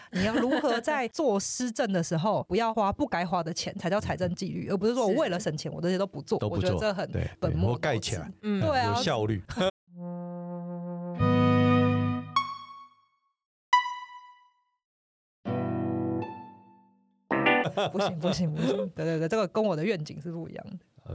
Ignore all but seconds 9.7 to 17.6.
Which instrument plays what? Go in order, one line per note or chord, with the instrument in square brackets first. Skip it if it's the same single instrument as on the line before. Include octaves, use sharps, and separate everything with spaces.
[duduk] F3
[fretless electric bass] G#2 D#3 F#3 [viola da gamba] B3 [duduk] B4 [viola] D#5
[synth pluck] C#6
B5
[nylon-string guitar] G2 B2 E3
A5
[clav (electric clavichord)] C#2 C3 [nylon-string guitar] E4 D#5
[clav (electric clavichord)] B3 D4 G4